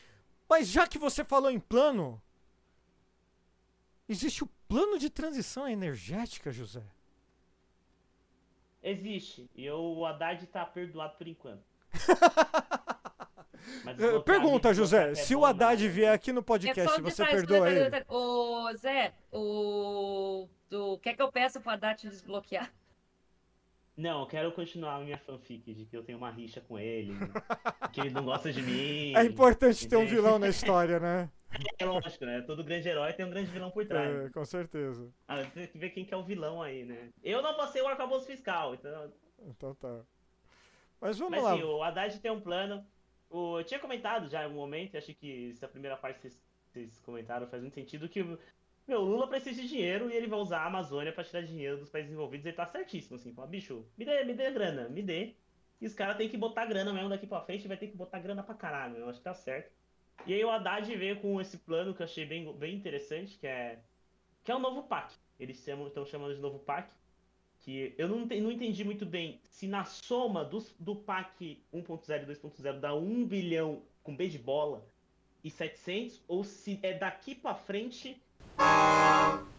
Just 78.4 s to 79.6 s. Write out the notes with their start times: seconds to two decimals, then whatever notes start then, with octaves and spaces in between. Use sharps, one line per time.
78.58 G2 D#3 D4 C#5 G#5 C6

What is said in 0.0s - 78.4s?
Mas já que você falou em plano, existe o plano de transição energética, José? Existe. E o Haddad está perdoado por enquanto. Pergunta, José, é se o Haddad né? vier aqui no podcast, é você perdoa ele? Ô, Zé, o... o... Quer que eu peça pro Haddad desbloquear? Não, eu quero continuar a minha fanfic de que eu tenho uma rixa com ele, que ele não gosta de mim. É importante ter um vilão na história, né? É lógico, né? Todo grande herói tem um grande vilão por trás. É, com certeza. Ah, tem que ver quem que é o vilão aí, né? Eu não passei o arcabouço fiscal, então. Então tá. Mas vamos Mas lá. sim, o Haddad tem um plano. Eu tinha comentado já em um momento, acho que essa primeira parte vocês, vocês comentaram faz muito sentido, que meu, Lula precisa de dinheiro e ele vai usar a Amazônia pra tirar dinheiro dos países envolvidos. Ele tá certíssimo, assim. Fala, bicho, me dê, me dê grana, me dê. E os caras têm que botar grana mesmo daqui pra frente, vai ter que botar grana pra caralho, eu acho que tá certo. E aí o Haddad veio com esse plano que eu achei bem, bem interessante, que é que é o novo PAC. Eles estão chamando de novo PAC. Que eu não, não entendi muito bem se na soma dos, do PAC 1.0 e 2.0 dá 1 bilhão com B de bola e 700 ou se é daqui pra frente